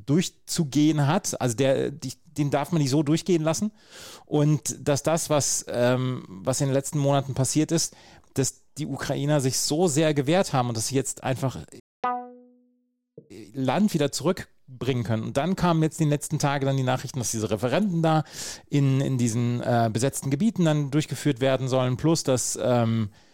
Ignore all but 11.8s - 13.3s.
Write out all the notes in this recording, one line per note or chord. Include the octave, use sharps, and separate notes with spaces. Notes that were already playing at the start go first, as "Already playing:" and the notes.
B3